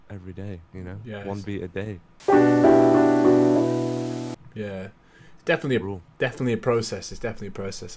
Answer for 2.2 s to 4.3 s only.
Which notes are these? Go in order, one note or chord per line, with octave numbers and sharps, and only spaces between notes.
G4
B2 D4 F#4
B2 E4 G4
B2 D4 F#4
B2 D4 F#4
B2 E4